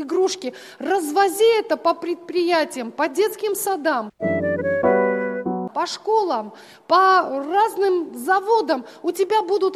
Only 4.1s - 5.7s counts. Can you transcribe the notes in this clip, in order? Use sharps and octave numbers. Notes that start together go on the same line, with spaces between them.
F#2 E3 A3 D4 G4 E5
D5
B4
C#5
G3 B3 F#4 B4 C#5 E5
F#3 B3 F#4